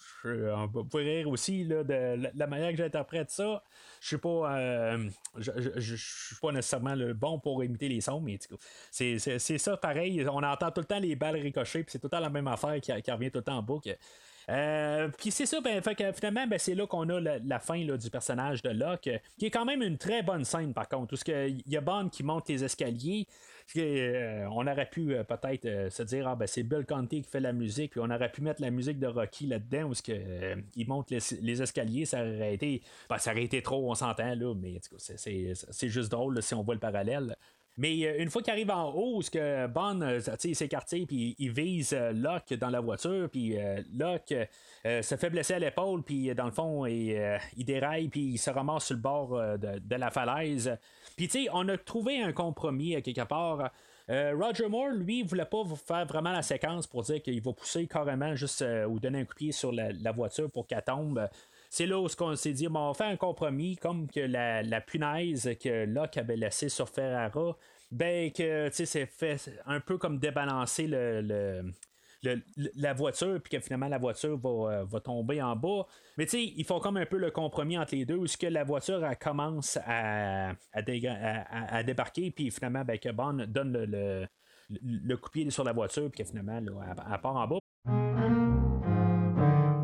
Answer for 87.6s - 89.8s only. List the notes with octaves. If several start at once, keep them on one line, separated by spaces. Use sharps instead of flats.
B2 G#3
A#3
C2
G#2 F3
D3 D#3